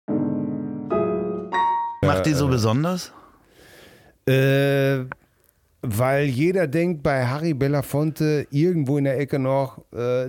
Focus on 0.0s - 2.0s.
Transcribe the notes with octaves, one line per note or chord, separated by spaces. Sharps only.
G#2 B2 D3 D#3
D1 C#2 G#4 E5 D#6
A#5 C#6 A#6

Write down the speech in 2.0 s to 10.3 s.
Oder, macht die so äh, besonders? Äh, weil jeder denkt bei Harry Belafonte irgendwo in der Ecke noch, äh,